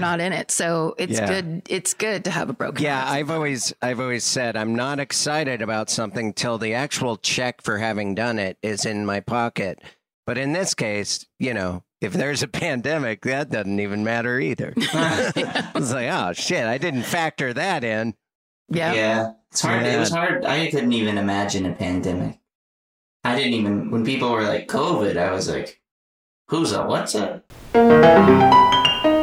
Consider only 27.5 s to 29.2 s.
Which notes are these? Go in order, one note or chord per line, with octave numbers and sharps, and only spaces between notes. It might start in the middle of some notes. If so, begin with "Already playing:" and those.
A#3
D#3
E3
G2
C3
G5
B5
G7
F7
D#4